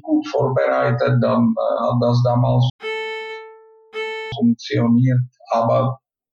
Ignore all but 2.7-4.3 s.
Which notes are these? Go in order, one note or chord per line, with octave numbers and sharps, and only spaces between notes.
A4
A4